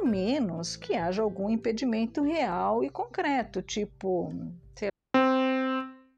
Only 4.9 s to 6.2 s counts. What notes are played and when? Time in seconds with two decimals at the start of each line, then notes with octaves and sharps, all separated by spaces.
5.14 C4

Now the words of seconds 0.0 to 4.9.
menos que haja algum impedimento real e concreto, tipo, sei